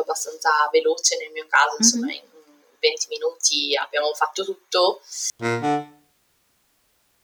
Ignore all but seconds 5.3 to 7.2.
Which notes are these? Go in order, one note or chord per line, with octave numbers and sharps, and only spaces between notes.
A#2
D3